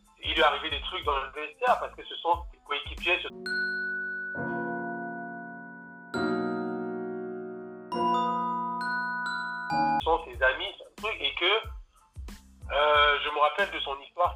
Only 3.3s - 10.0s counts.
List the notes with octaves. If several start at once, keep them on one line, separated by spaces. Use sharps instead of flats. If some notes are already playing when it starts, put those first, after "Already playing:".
Already playing: F#3 A#3
F#6
C#3 F3 A#3 F4 B4
B2 F#3 A#3 D#4 F#4 F6
F3 A#3 F4 B4 B5
D#6
F#6
F6
D#3 A#3 C#4 G#5